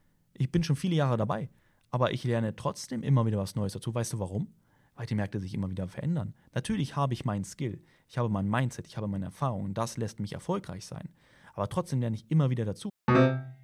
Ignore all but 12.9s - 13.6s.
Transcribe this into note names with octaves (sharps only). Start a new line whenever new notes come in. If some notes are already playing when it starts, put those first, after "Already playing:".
B2
C3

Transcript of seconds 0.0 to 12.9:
ich bin schon viele Jahre dabei, aber ich lerne trotzdem immer wieder was Neues dazu. Weißt du warum? Weil die Märkte sich immer wieder verändern. Natürlich habe ich meinen Skill, ich habe mein Mindset, ich habe meine Erfahrung und das lässt mich erfolgreich sein. Aber trotzdem lerne ich immer wieder dazu.